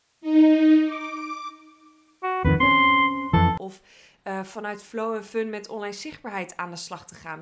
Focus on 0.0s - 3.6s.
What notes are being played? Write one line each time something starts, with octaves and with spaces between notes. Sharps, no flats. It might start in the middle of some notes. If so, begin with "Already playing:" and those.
D#4
D6
F#4
D1 F2 D#3 B4
C4 C#4 C6
F2 E3 A4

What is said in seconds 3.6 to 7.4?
Of uh, vanuit flow en fun met online zichtbaarheid aan de slag te gaan.